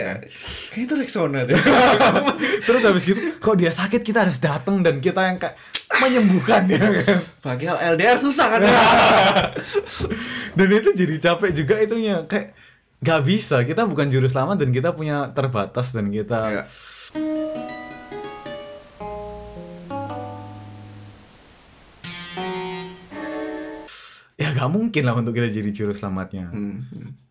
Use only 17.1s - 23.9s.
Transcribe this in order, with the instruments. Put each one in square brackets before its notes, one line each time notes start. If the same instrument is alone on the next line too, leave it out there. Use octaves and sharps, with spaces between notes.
[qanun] D#4
D5
B3
B5
B4
G#4
C#5
D5
[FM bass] A#1 [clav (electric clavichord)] G#3
[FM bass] F3
[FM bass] G#2 [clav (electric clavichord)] C#4
[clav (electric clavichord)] B3 D4
[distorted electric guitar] F3
[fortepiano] F#3
[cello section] D4 D#4 F#4 A4 C#5